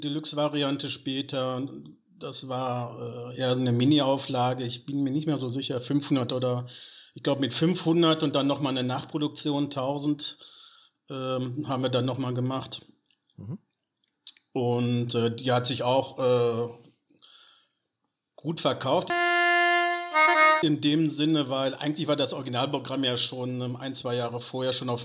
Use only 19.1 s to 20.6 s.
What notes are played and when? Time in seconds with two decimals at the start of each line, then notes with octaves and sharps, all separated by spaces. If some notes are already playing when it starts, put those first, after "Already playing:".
Already playing: F4
20.14 D#4
20.28 F4
20.35 D#4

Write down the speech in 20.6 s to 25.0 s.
in dem Sinne, weil eigentlich war das Originalprogramm ja schon ähm, ein, zwei Jahre vorher schon auf